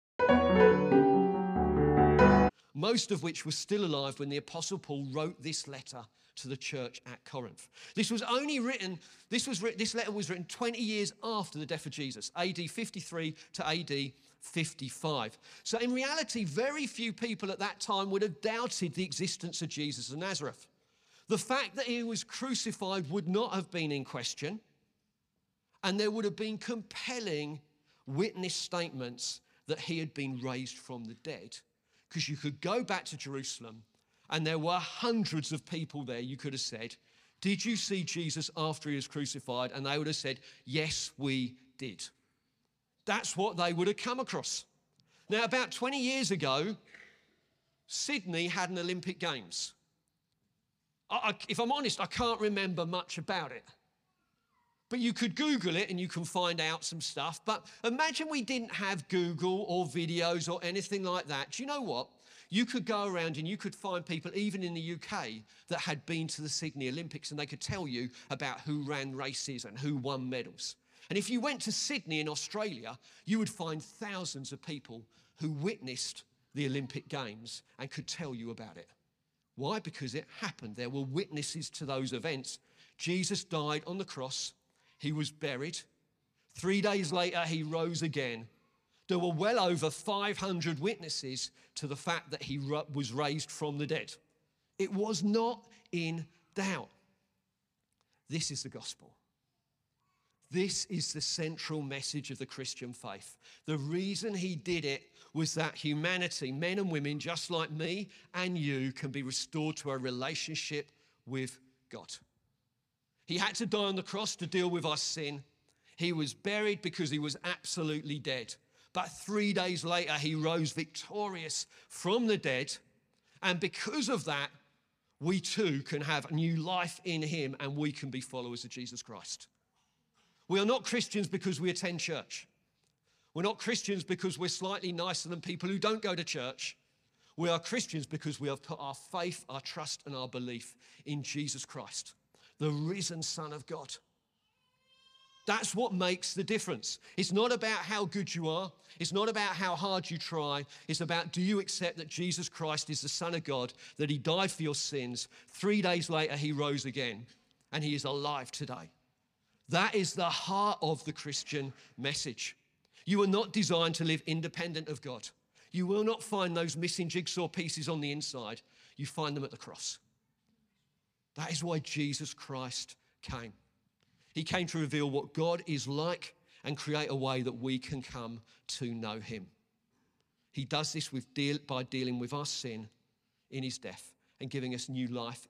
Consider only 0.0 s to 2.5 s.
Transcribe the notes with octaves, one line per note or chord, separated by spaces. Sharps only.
B4
E2 C#5
F#3
A4
B4
D3
C#3 G4
F#3
F#3
D2
D3
D2
G1 B4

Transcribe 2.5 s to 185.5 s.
most of which were still alive when the Apostle Paul wrote this letter to the church at Corinth. This was only written, this, was this letter was written 20 years after the death of Jesus, AD 53 to AD 55. So, in reality, very few people at that time would have doubted the existence of Jesus of Nazareth. The fact that he was crucified would not have been in question, and there would have been compelling witness statements that he had been raised from the dead. Because you could go back to Jerusalem, and there were hundreds of people there. You could have said, Did you see Jesus after he was crucified? And they would have said, Yes, we did. That's what they would have come across. Now, about 20 years ago, Sydney had an Olympic Games. I, I, if I'm honest, I can't remember much about it. But you could Google it and you can find out some stuff. But imagine we didn't have Google or videos or anything like that. Do you know what? You could go around and you could find people, even in the UK, that had been to the Sydney Olympics and they could tell you about who ran races and who won medals. And if you went to Sydney in Australia, you would find thousands of people who witnessed the Olympic Games and could tell you about it. Why? Because it happened. There were witnesses to those events. Jesus died on the cross, he was buried. Three days later, he rose again. There were well over 500 witnesses to the fact that he was raised from the dead. It was not in doubt. This is the gospel. This is the central message of the Christian faith. The reason he did it was that humanity, men and women just like me and you, can be restored to a relationship with God. He had to die on the cross to deal with our sin. He was buried because he was absolutely dead. But three days later, he rose victorious from the dead. And because of that, we too can have a new life in him and we can be followers of Jesus Christ. We are not Christians because we attend church. We're not Christians because we're slightly nicer than people who don't go to church. We are Christians because we have put our faith, our trust, and our belief in Jesus Christ, the risen Son of God. That's what makes the difference. It's not about how good you are. It's not about how hard you try. It's about do you accept that Jesus Christ is the Son of God, that He died for your sins. Three days later, He rose again, and He is alive today. That is the heart of the Christian message. You are not designed to live independent of God. You will not find those missing jigsaw pieces on the inside. You find them at the cross. That is why Jesus Christ came. He came to reveal what God is like and create a way that we can come to know Him. He does this deal, by dealing with our sin in His death and giving us new life